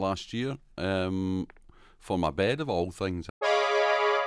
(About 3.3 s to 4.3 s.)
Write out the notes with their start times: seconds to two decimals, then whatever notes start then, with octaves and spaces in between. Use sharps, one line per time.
3.41 G#4 C#5 D#5 F5 B5 D6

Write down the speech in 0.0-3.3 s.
last year um, for my bed, of all things,